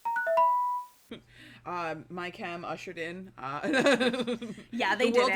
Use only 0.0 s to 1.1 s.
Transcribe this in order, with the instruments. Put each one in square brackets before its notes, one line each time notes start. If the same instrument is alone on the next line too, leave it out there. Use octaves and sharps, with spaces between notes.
[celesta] A#5
F#6
E5
B5